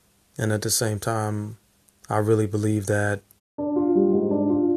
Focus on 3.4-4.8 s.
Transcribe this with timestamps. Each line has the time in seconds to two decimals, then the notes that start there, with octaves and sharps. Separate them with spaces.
3.58 D4
3.76 F4
3.95 G3
4.13 G#2
4.31 D4
4.49 F4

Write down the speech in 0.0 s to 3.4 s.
and at the same time, I really believe that